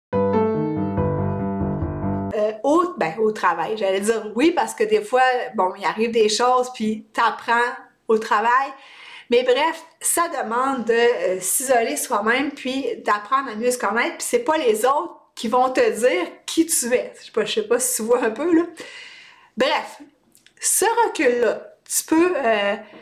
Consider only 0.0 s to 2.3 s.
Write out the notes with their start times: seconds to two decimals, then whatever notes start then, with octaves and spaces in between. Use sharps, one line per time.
0.13 G2 B4
0.33 A3 A4
0.54 D#3
0.76 G2
0.97 G1 B4
1.18 G2
1.39 G2
1.60 G1
1.81 G1
2.02 G2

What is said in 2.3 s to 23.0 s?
euh, au, ben, au travail. J'allais dire oui parce que des fois, bon, il arrive des choses puis tu apprends au travail. Mais bref, ça demande de euh, s'isoler soi-même puis d'apprendre à mieux se connaître. Puis c'est pas les autres qui vont te dire qui tu es. Je sais pas, je sais pas si tu vois un peu là. Bref, ce recul-là, tu peux, euh,